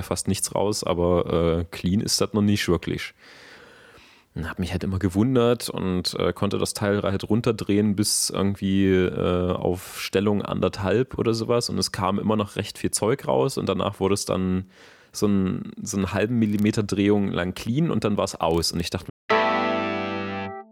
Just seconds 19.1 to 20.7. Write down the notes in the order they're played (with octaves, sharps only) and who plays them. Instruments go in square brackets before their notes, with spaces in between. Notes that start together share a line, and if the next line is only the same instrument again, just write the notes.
[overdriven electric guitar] G2 [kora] A3 [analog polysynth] B3 E4 [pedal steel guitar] G4 E5